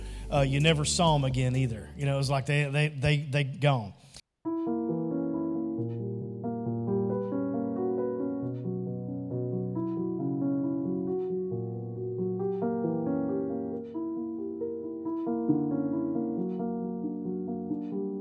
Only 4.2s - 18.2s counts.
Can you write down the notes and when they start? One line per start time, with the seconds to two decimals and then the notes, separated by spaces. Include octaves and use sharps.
4.45 E4
4.67 A#3
4.89 E3
5.11 C#4
5.34 E4
5.55 A#3
5.78 A#2
5.99 G3
6.21 A#2
6.44 A#3
6.66 A#2
6.87 G3
7.10 B4
7.32 C#4
7.54 A#3
7.76 F#4
7.98 B4
8.20 C#4
8.42 B2
8.64 F#3
8.86 B2
9.08 C#4
9.31 B2
9.52 F#3
9.75 E4
9.97 F#3
10.19 C#3
10.41 C#4
10.63 E4
10.85 F#3
11.07 F#4
11.30 F#3
11.51 A#2
11.73 B3
11.96 F#4
12.18 F#3
12.39 G4
12.62 A#3
12.84 E3
13.06 C#4
13.29 G4
13.50 A#3
13.72 A#4
13.94 E4
14.16 A#3
14.38 G4
14.61 A#4
14.83 E4
15.05 E4
15.26 A#3
15.48 D3
15.71 C#4
15.93 E4
16.15 A#3
16.37 F#3
16.59 A#3
16.81 F#3
17.03 D4
17.25 F#3
17.48 A#3
17.70 D4
17.92 G3